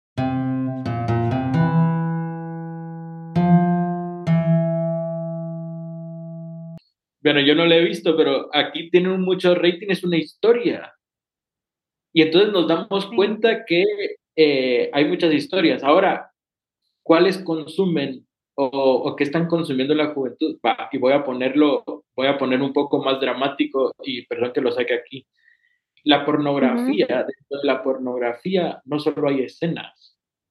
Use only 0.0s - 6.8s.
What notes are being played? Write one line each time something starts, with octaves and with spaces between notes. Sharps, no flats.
C3
A#2
A#2
C3
E3
F3
E3